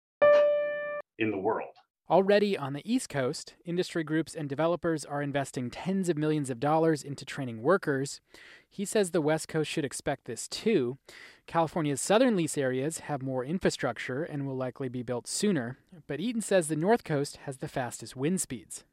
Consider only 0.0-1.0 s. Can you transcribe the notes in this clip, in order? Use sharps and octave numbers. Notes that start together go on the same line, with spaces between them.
D5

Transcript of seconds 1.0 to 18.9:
in the world. Already on the East Coast, industry groups and developers are investing tens of millions of dollars into training workers. He says the West Coast should expect this too. California's southern lease areas have more infrastructure and will likely be built sooner, but Eaton says the North Coast has the fastest wind speeds.